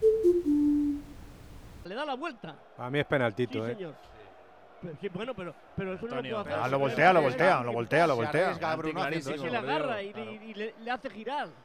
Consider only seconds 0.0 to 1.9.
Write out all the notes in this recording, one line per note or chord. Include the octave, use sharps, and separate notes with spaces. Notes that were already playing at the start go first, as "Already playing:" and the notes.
A4
F4
D4